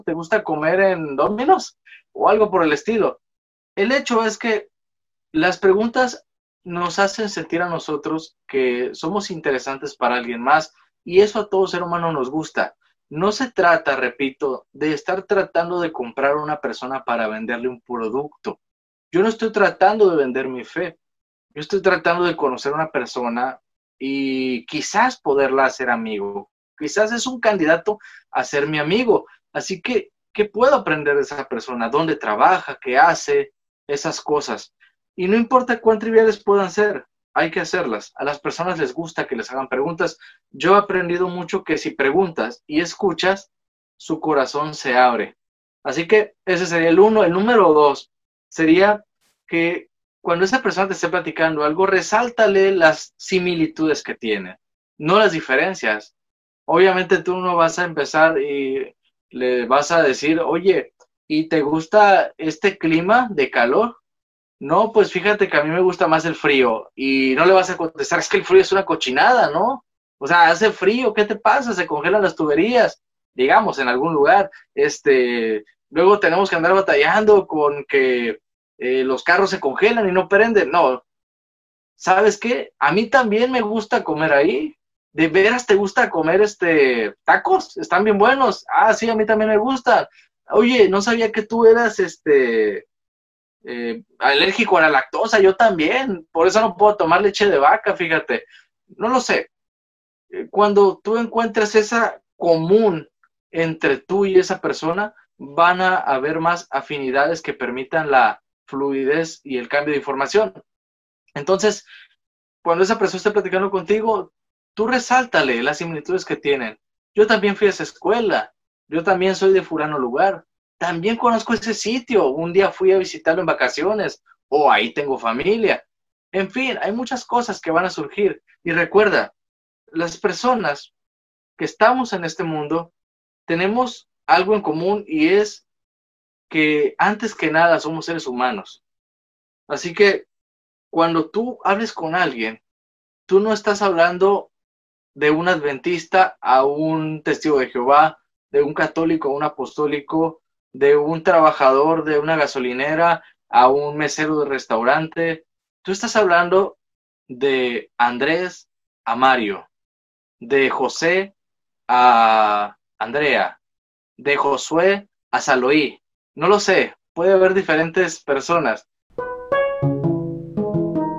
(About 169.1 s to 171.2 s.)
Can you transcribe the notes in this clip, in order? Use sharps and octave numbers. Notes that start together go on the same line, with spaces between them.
B4
C#5
C#3
E3
G#3
E3
D#4